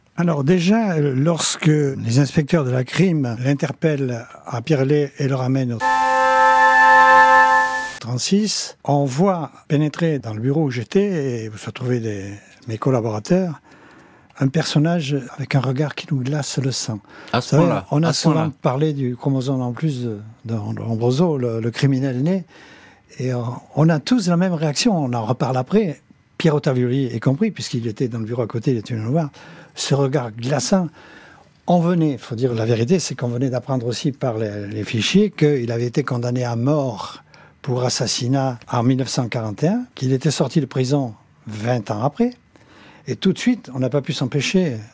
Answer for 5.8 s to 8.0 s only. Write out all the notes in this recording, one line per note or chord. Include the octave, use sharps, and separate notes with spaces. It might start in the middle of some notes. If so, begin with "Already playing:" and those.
C4 A5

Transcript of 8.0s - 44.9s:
36, on voit pénétrer dans le bureau où j'étais, et où se trouvaient des, mes collaborateurs, un personnage avec un regard qui nous glace le sang. À ce là on a souvent parlé du chromosome en plus de, de le, criminel né, et on, a tous la même réaction, on en reparle après, Pierre Ottavioli est compris, puisqu'il était dans le bureau à côté, il était une voir, ce regard glaçant on venait, il faut dire la vérité, c'est qu'on venait d'apprendre aussi par les, fichiers qu'il avait été condamné à mort pour assassinat en 1941, qu'il était sorti de prison 20 ans après. Et tout de suite, on n'a pas pu s'empêcher,